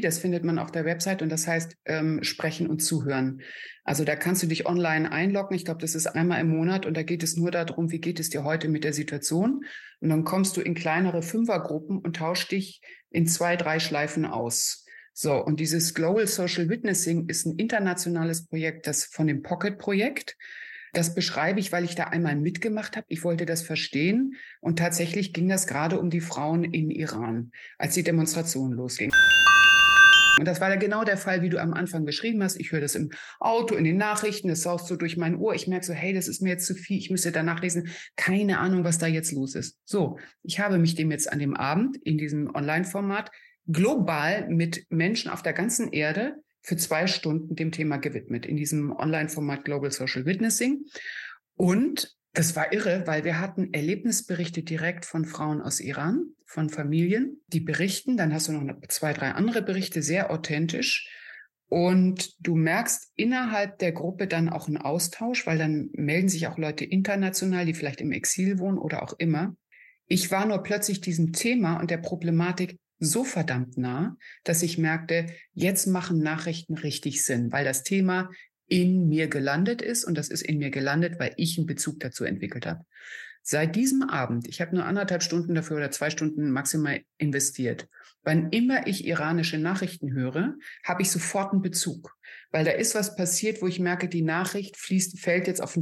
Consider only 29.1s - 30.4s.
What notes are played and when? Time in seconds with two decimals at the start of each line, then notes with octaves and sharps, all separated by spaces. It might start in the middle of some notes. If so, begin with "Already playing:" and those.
29.13 G6
29.31 F7
29.47 D6
29.64 F7
29.79 F7
29.97 G6
30.13 G7